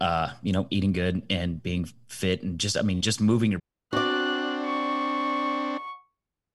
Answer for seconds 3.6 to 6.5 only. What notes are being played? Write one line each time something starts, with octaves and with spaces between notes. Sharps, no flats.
C4 D4 F#4 D5 F#6
C#6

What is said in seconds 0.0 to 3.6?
uh, you know eating good and being fit and just I mean just moving your